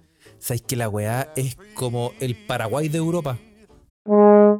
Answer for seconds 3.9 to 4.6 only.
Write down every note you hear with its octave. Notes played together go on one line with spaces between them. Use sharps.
G#3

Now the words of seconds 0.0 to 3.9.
¿Sabes que la weá es como el Paraguay de Europa?